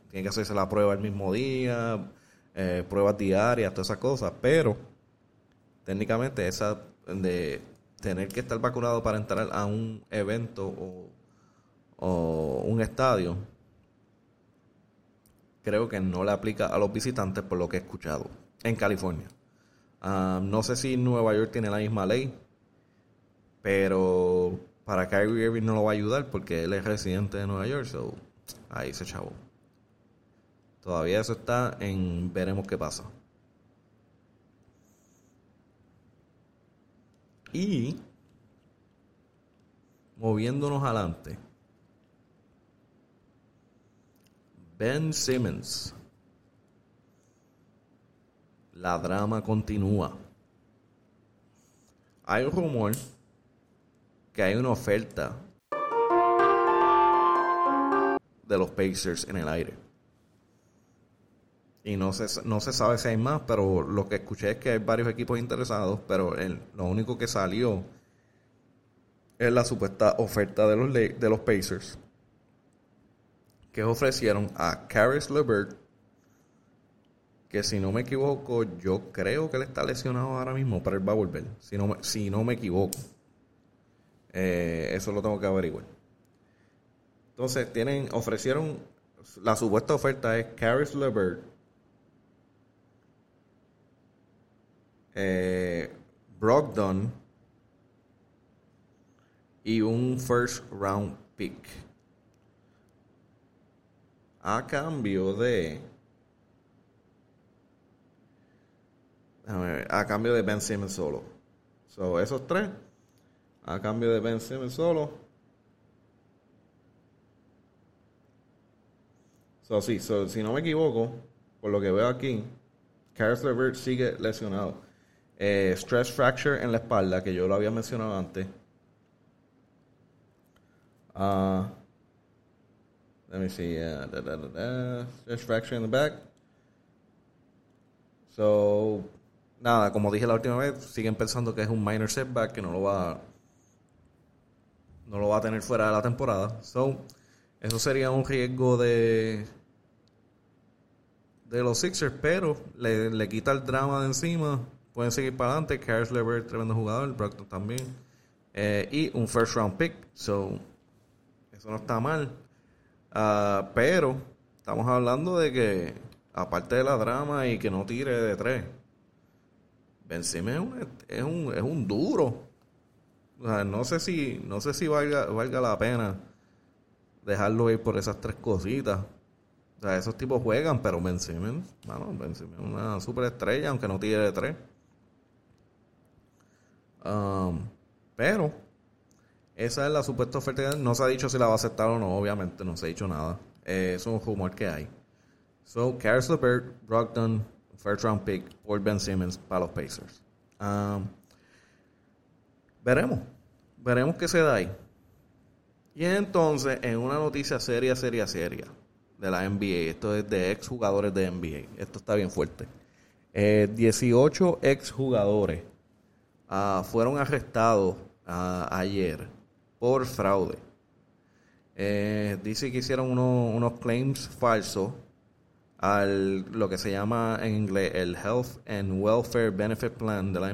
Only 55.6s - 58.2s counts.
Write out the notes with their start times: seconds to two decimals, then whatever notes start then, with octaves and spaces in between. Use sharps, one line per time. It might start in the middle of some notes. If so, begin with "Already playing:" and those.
55.72 D5
55.91 A#4
56.10 F4
56.39 G4
56.67 A5
56.81 D6
57.13 C6
57.35 C6
57.66 C#4
57.92 G4